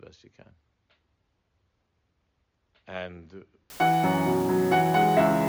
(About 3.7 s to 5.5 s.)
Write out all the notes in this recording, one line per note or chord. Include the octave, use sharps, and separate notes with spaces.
E3 F#5
F#2
B2
F#3
E3 F#5
G#3 F#5
C#2 E5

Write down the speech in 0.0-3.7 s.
the best you can and